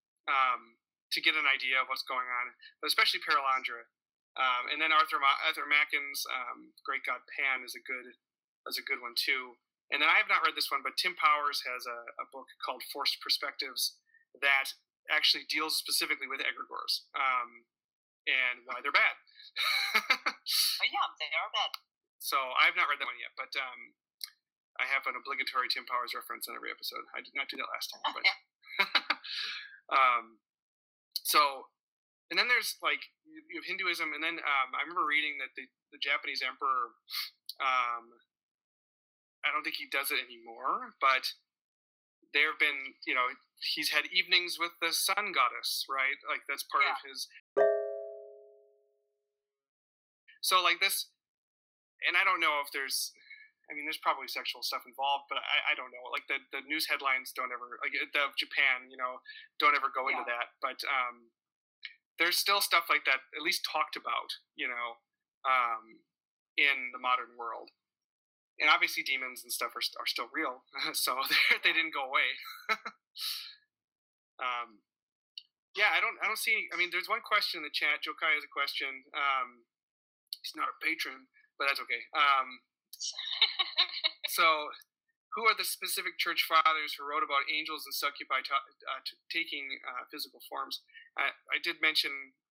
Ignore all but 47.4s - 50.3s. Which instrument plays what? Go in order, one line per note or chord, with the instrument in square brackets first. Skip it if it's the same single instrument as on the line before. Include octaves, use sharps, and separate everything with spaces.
[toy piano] G#4 C#5 D#5 E5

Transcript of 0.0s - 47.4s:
um, to get an idea of what's going on, but especially Perelandra. Um, and then Arthur Ma- Arthur Machen's um, Great God Pan is a good is a good one too. And then I have not read this one, but Tim Powers has a, a book called Forced Perspectives that actually deals specifically with egregores um, and why they're bad. Oh, yeah, they are bad. so I have not read that one yet, but um, I have an obligatory Tim Powers reference in every episode. I did not do that last time, but um, so and then there's like you have Hinduism, and then um, I remember reading that the the Japanese emperor. Um, I don't think he does it anymore, but there have been you know he's had evenings with the sun goddess, right? Like that's part of his.